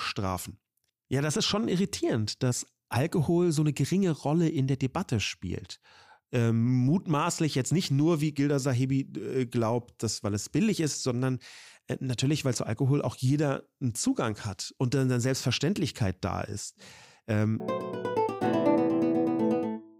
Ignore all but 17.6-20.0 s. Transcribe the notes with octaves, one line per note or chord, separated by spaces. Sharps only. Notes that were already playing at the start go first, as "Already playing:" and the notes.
Already playing: B2 F#3 A3
C5
C5
B4
B4
A4
G4
E2 C3 E3 A3 F#4
E4
D4
B3
C4
B3
B3
B3
A3
B3
A3